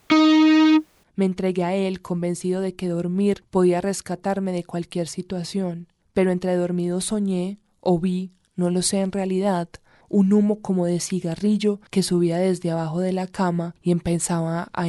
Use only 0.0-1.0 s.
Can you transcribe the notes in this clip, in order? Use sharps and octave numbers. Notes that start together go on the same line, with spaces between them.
D#4